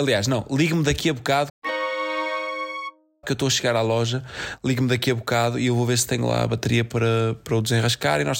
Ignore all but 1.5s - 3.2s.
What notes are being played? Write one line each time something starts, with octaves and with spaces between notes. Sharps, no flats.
D#4 C5 C#6 A#6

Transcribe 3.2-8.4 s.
que eu estou a chegar à loja, ligue-me daqui a bocado e eu vou ver se tenho lá a bateria para, para o desenrascar e nós